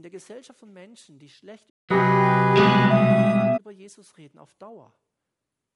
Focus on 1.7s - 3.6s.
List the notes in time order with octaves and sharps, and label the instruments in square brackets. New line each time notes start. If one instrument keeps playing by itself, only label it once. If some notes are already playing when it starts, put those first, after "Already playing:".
[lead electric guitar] C3 F#3 [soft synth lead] G4 [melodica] G#4 B4 D#5
[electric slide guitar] B2 G3 G#3 [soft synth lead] F#6
[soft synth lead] E5 [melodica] D#6